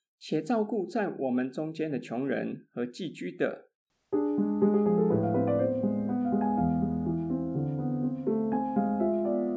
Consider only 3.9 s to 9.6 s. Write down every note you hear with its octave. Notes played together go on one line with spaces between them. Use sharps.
D4 G#4
G#3
G#3 G#4
G#4
F3 G#4
A4
A2 B4
F5
C4 B4
D5
B3 C5
G#3
B3
F5
G#3
G#5
E2 F5
G#3
E3
C4
D3
B3
C4
A3
C4 G#5
G#3 F5
F4 E5
B3 D5